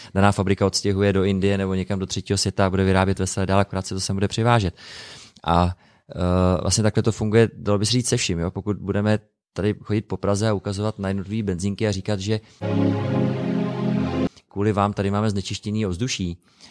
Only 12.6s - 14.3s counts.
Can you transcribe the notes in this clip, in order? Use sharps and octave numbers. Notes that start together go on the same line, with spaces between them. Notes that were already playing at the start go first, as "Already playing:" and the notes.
Already playing: G#2 F3 G#3 C#4
C3 F3 G#3
F2 E3 G#3 C4 F4